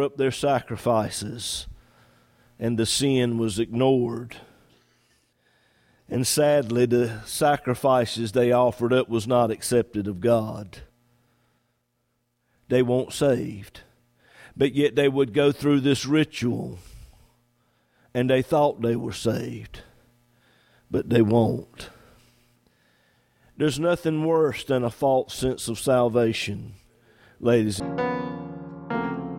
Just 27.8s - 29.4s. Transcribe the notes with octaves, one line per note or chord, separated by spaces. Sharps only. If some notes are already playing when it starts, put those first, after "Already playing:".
Already playing: D#2 C#3 F3 A#3 C#4
B3
D2 C#3 F3 A3 A#3 C4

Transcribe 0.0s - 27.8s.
up their sacrifices, and the sin was ignored. And sadly, the sacrifices they offered up was not accepted of God. They weren't saved. But yet they would go through this ritual, and they thought they were saved, but they won't. There's nothing worse than a false sense of salvation ladies